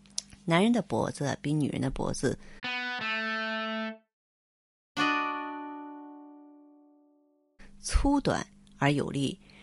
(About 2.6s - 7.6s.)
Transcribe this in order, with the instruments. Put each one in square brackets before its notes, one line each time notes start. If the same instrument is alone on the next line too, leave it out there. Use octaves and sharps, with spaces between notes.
[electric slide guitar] B3
A3
[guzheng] D4 F#4 D5 D#5